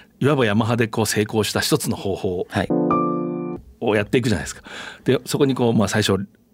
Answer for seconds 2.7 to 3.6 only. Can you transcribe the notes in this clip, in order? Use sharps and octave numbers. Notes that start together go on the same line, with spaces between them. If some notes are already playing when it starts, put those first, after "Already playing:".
Already playing: D3 F3 B3 D4
D6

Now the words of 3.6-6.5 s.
をやっていくじゃないですか。でそこにこう、まあ、最初フ